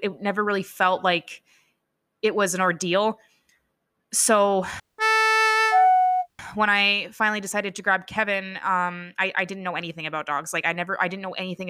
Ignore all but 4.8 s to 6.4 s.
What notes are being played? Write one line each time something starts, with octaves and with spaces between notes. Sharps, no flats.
A4
F#5